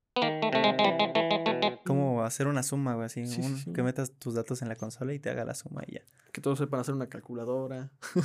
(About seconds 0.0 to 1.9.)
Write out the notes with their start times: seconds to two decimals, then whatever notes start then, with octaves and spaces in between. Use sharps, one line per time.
0.16 B3
0.22 D#3 A#3
0.42 A3
0.53 C3 A3
0.64 G#3
0.79 G#3
0.84 E3 G3
1.00 G#3
1.15 E3 A3
1.31 G#3
1.46 B2 A3
1.62 G#3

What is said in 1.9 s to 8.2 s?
cómo hacer una suma, güey, así, Sí, sí, un- sí. que metas tus datos en la consola y te haga la suma y ya. Que todos sepan hacer una calculadora.